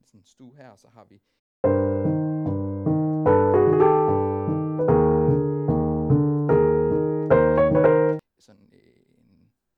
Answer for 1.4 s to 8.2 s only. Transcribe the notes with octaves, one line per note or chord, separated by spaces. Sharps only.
G2 A#4 C5
D#3
G2
D#3
G2 A4 B4
F#4 G#4
D#3
G#4
G4 A4
G2
D#3
B4
D#2 G#4 A#4
D3
D#2
D3
D#2 G#4 A#4
D#3
D#2 A#4 C5
C#5
D#3 B4 C#5
A#4 C5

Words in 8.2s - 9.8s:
sådan øh, en,